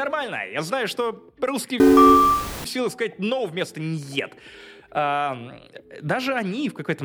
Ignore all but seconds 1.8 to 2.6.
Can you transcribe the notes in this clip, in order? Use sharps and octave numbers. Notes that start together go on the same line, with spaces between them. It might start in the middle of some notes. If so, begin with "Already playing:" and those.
Already playing: C#4 F#4 A4
D6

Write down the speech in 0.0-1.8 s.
нормально. Я знаю, что русские